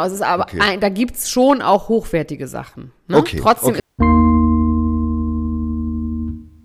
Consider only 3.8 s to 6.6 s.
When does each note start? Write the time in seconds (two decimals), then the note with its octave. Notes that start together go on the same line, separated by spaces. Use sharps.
3.99 G1 D#2 A#3 D#4 C6 C7